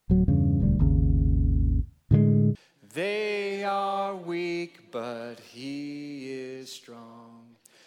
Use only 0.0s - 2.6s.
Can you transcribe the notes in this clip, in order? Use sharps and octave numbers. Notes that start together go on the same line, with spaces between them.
D1 F#3
E2 G2 C#3
E1 D2 G3
G#1 D#2 C#3
A2 D3 F3 G#3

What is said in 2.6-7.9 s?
They are weak, but he is strong.